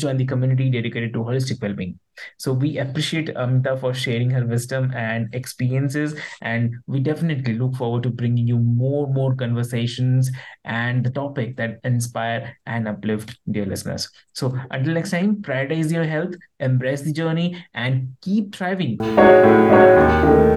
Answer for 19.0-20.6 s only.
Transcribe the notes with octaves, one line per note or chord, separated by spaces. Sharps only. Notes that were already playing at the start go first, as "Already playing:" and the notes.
Already playing: A2
G#3 D#4 F#4 C#5
A2
G#3 D#4 F#4 C#5
D#2
D#3 A3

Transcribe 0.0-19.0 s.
join the community dedicated to holistic well-being. So we appreciate Amita for sharing her wisdom and experiences, and we definitely look forward to bringing you more, more conversations and the topic that inspire and uplift dear listeners. So until next time, prioritize your health, embrace the journey, and keep thriving